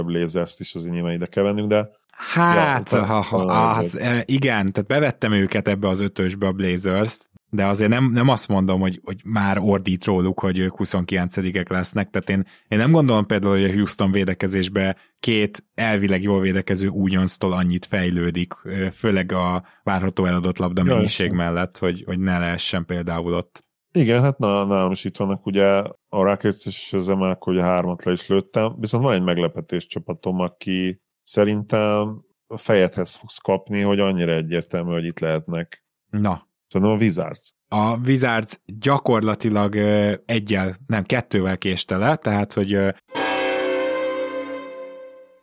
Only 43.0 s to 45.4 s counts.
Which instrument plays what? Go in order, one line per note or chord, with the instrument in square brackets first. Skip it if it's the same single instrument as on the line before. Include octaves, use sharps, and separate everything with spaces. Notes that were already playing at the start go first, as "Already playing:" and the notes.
[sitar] F#2 A3 D#4 [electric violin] C5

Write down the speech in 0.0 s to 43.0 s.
a Blazers-t is az nyilván ide kell vennünk, de Hát, ja, ha, ha, az, igen, tehát bevettem őket ebbe az ötösbe a Blazers-t, de azért nem, nem azt mondom, hogy, hogy már ordít róluk, hogy ők 29-ek lesznek, tehát én, én nem gondolom például, hogy a Houston védekezésbe két elvileg jól védekező újonctól annyit fejlődik, főleg a várható eladott labda mennyiség mellett, hogy, hogy ne lehessen például ott igen, hát nálam is itt vannak ugye a Rockets és az emelk, hogy a hármat le is lőttem, viszont van egy meglepetés csapatom, aki szerintem a fejedhez fogsz kapni, hogy annyira egyértelmű, hogy itt lehetnek. Na. Szerintem a Wizards. A Wizards gyakorlatilag egyel, nem kettővel késte le, tehát hogy,